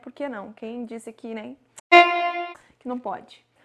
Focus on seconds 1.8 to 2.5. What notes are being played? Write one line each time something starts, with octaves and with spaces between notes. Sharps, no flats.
F4